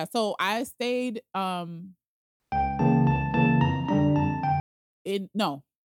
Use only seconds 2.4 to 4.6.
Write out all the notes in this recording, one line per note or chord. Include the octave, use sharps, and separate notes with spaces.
C#2 G5
C#3 E3 A#3 A5
C#2 A5
C#3 E3 A#3 A5
F2 A#5
D3 G3 D4 A#5
F2 A5
D3 G5